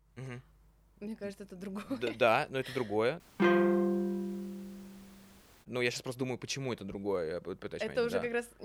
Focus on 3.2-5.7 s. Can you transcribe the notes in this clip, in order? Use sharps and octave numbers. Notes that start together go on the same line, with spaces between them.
G3 F4 C5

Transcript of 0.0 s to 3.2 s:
Мгм. Мне кажется, это другое. Д- Да, но это другое.